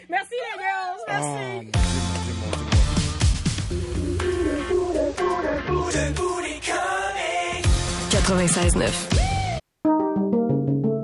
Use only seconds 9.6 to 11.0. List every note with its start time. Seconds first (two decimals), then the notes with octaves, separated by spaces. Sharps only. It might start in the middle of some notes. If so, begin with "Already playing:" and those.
9.85 D#4
10.00 G4
10.16 G3
10.33 A#3
10.49 C#3
10.67 C#3
10.84 A3